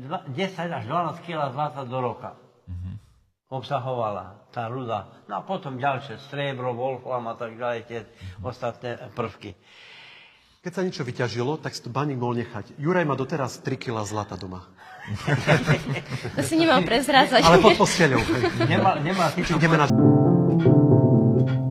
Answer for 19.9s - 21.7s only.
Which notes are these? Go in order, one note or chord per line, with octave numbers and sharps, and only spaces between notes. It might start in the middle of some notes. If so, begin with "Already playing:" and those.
Already playing: A2 C3
D3
C3
F3
E3
C3
D3
C3
B2
A2
C3